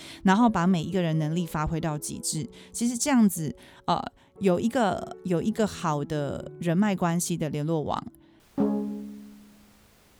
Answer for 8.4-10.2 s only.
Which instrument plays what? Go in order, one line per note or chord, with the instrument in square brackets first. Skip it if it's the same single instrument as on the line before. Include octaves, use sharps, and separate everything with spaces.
[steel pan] G#3 C#4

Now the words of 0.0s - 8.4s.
然后把每一个人能力发挥到极致。其实这样子，呃，有一个有一个好的人脉关系的联络网。